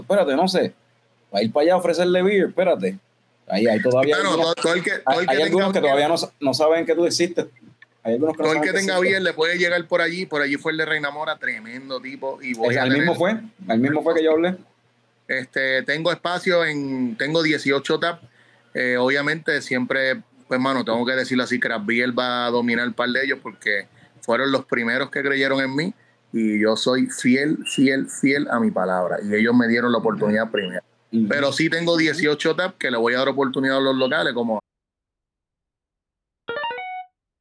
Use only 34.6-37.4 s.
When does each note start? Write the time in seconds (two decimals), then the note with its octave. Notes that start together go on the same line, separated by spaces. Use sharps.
36.49 A#4
36.56 D5
36.63 A#5
36.71 B4
36.78 F#5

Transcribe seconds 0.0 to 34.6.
Espérate, no sé. Va a ir para allá a ofrecerle beer, espérate. Ahí hay todavía Claro, algunos, todo, el que, todo hay, el que hay tenga algunos que todavía no, sa- no saben que tú existes. Hay algunos que no todo el saben que tenga bien le puede llegar por allí. Por allí fue el de Reina Mora, tremendo tipo. Y voy Ese, a al tener- mismo fue, al mismo fue que yo hablé. Este, tengo espacio en, tengo 18 tap. Eh, obviamente siempre, pues mano, tengo que decirlo así, Beer va a dominar un par de ellos porque fueron los primeros que creyeron en mí y yo soy fiel, fiel, fiel a mi palabra y ellos me dieron la oportunidad primero. Pero sí tengo 18 tap que le voy a dar oportunidad a los locales como